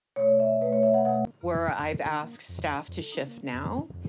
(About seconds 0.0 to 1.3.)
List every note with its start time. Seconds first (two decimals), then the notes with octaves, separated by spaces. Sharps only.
0.16 B2 A3 C#5
0.28 D5
0.40 E5
0.61 B2 A3 B4
0.73 C#5
0.83 E5
0.94 F#5
1.05 B2 A3 F#5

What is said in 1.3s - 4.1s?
Where I've asked staff to shift now